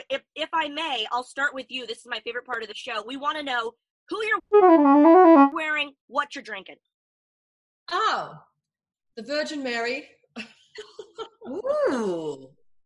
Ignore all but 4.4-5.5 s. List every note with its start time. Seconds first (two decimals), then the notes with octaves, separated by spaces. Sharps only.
4.53 G#4
4.62 F#4
4.69 E4
4.77 D4
4.85 C#4
4.94 D4
5.05 E4
5.14 F#4
5.25 E4
5.36 C#4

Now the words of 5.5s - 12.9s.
wearing, what you're drinking. Oh, the Virgin Mary. Ooh.